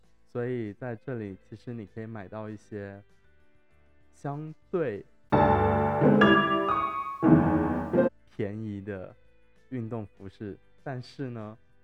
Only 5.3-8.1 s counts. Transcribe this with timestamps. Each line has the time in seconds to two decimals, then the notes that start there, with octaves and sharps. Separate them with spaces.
5.32 D2 G2 D4 A4 A5
6.01 D3 G#3 B3 C4
6.21 G3 E4 D6 G#6 F7
6.69 C#6 D#6
7.23 F#1 E2 D#3 E3
7.93 F3 A#3 C4 C5